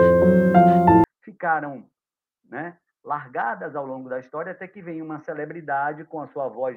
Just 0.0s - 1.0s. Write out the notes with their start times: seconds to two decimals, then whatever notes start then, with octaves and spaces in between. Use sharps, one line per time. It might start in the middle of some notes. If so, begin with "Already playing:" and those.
Already playing: F2 A2 C5
0.22 F#3
0.54 F3 F5
0.87 A2 A5